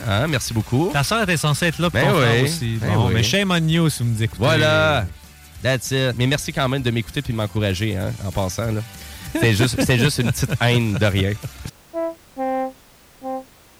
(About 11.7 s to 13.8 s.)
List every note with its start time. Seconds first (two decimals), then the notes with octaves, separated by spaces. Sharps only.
11.94 E4
12.38 C4
13.24 C4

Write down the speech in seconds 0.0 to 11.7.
hein. Merci beaucoup. Ta soeur était censée être là pour Ben ton frère oui, aussi. ben Bon, oui. mais shame on you si vous nous écoutez. Voilà. That's it. Mais merci quand même de m'écouter et de m'encourager hein, en passant. là. C'était juste, juste une petite haine de rien.